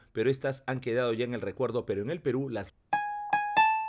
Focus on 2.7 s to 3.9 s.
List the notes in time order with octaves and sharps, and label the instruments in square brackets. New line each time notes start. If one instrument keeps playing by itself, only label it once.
[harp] G#5
G#5
A5